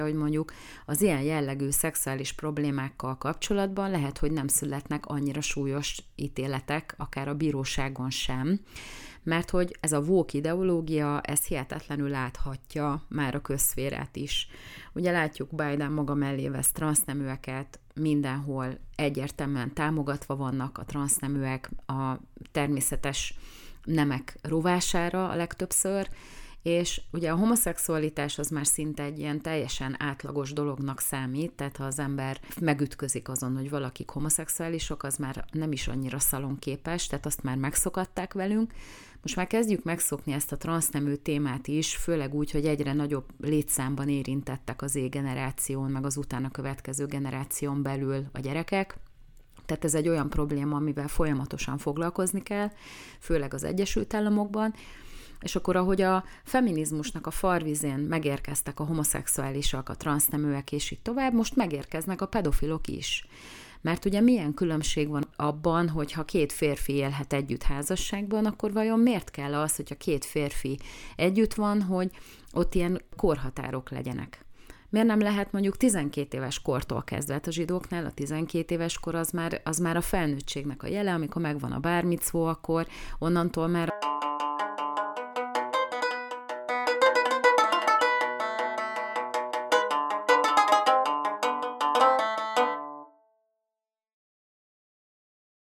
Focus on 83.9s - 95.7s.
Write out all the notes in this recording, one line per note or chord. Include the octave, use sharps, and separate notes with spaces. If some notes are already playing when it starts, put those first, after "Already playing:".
Already playing: G#3
D3
D3
D3
G#3
D3
G#3
B3
B3
B2
B2 C5
B3
B4
B3
B3
B2
B3
B3 B4
C5
B2
B4
B3
C5
B2 B4
A4
A3
F4
B2
A4
B2 B4
B2
A3
B2
A3
B2
B2
B2
B2
G#3 B4
D3
G#3
D3 B4
A4
D3
G#4
G#3 G#4
G#3 C4
D3
G#3
D3 B3
B3
D3
B3
A3 C4
A3
A3
D3 B3